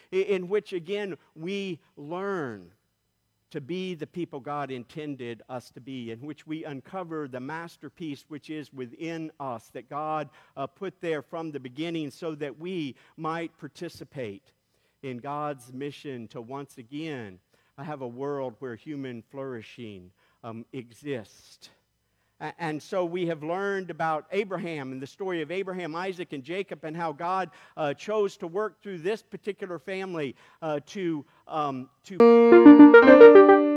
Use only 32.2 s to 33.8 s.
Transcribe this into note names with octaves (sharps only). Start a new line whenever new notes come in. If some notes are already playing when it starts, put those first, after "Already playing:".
Already playing: A#3
F4
D4
D4
A#4
C4
D4 C5
A#4
G4
G4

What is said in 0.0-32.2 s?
in which, again, we learn to be the people God intended us to be, in which we uncover the masterpiece which is within us, that God uh, put there from the beginning so that we might participate in God's mission to once again have a world where human flourishing um, exists. And so we have learned about Abraham and the story of Abraham, Isaac, and Jacob, and how God uh, chose to work through this particular family uh, to, um, to